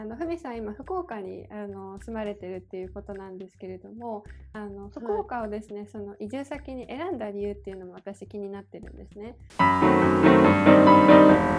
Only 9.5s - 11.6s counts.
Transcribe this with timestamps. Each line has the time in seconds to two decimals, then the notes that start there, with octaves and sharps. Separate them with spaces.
9.59 F#2 B5
9.81 D#3 F#3 A3 C4
10.02 F#2
10.23 D#3 F#3 A3 C4
10.44 G2
10.66 D#3 G3 C4 D#4
10.87 G2 B5
11.08 D#3 G3 C4 D#4
11.28 E1